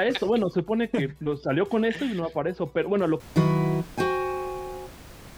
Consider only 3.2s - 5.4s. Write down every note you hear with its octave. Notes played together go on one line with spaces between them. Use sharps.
D#3 F#3 E4 F#4 B4
F#4 C5 G5 G#5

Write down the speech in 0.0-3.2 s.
eso, bueno, se supone que lo salió con eso y no para eso, pero bueno, lo